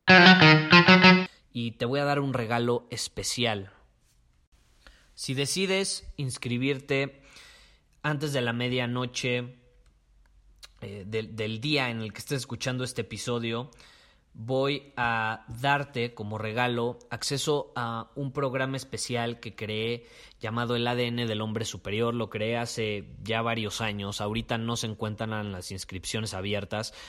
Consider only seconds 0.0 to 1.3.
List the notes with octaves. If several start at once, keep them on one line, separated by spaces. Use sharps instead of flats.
F#3
F3
F#3
D#3
F3
F#3
F#3